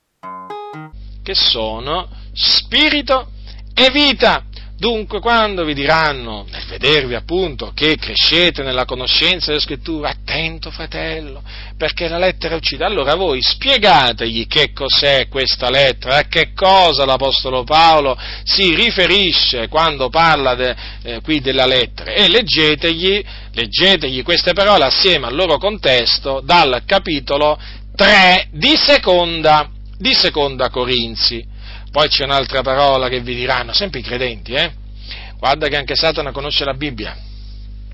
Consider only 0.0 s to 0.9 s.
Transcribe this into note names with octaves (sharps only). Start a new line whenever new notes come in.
F#2
G#4
D#3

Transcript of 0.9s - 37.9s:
che sono spirito e vita. Dunque, quando vi diranno, nel vedervi appunto, che crescete nella conoscenza delle scritture, attento fratello, perché la lettera uccide, allora voi spiegategli che cos'è questa lettera, a che cosa l'Apostolo Paolo si riferisce quando parla de, eh, qui della lettera e leggetegli, leggetegli queste parole assieme al loro contesto dal capitolo 3 di seconda, di seconda Corinzi poi c'è un'altra parola che vi diranno, sempre i credenti, eh? Guarda che anche Satana conosce la Bibbia.